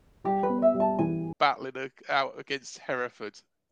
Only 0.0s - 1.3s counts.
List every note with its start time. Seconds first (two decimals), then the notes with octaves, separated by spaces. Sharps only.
0.24 G3 G4
0.43 B4
0.49 B3
0.62 E5
0.74 G3
0.80 A5
0.99 E3 G#5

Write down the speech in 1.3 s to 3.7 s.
battling a- out against Hereford?